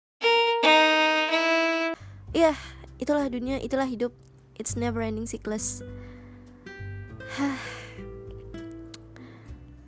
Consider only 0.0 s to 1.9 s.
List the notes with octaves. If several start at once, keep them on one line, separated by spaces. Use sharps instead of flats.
A#4
D#4
E4